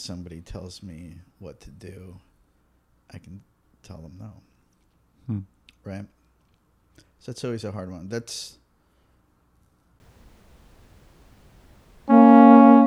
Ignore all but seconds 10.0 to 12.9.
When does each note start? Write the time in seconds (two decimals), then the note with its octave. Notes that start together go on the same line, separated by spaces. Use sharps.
12.09 A#3 C#4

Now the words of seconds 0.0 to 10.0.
somebody tells me what to do, I can tell them no. Hmm. Right? So that's always a hard one. That's